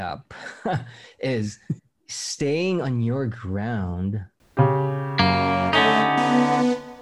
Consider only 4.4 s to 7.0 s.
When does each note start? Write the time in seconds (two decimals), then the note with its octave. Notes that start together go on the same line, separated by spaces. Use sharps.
4.57 C#3 G4
5.19 F#2 A#3
5.73 D3 A3 C#4 D#4
6.17 B3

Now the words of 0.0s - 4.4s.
up is staying on your ground